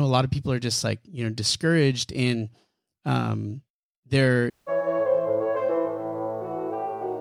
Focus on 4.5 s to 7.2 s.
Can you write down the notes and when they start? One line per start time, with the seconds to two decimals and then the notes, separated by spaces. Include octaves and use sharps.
4.67 E3 C#5
4.82 E3
4.87 C#5
4.97 A2
5.06 C5
5.11 E3
5.26 A2
5.40 A2 C#5
5.54 A2 C5
5.69 E3
5.84 A2
5.98 E3
6.12 A2
6.27 E3
6.41 E3 F#4
6.57 A2
6.71 A2 G4
6.85 A2
6.99 D#3 F#4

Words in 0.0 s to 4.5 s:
a lot of people are just like you know discouraged and um, they're